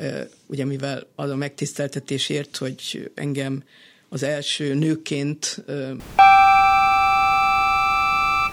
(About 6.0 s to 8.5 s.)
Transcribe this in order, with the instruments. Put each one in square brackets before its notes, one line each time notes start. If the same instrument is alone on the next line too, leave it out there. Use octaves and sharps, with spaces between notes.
[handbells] G5 [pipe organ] D6 E6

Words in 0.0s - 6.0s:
ugye mivel az a megtiszteltetésért, hogy engem az első nőként